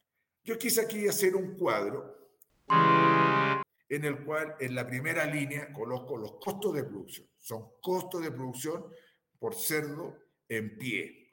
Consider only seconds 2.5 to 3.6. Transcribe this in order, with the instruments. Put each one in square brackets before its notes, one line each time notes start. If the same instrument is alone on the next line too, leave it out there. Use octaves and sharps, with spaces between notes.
[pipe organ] C#3 G3 G#3 [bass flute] E3 [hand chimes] C6